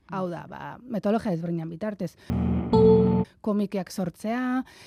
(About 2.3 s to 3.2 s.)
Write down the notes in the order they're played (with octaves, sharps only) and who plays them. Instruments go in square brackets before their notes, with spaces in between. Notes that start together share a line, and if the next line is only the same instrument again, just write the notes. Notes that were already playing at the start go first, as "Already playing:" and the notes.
Already playing: [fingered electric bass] E2 B2 F#3 A#3
[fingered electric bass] E2 B2 F#3 A#3 [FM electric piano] A4